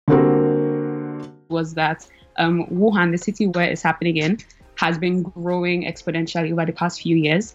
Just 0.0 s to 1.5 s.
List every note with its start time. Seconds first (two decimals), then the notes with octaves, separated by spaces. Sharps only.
0.08 D3 G3 A#3 C4 F#4 A#4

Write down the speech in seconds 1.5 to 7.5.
was that um, Wuhan, the city where it's happening in, has been growing exponentially over the past few years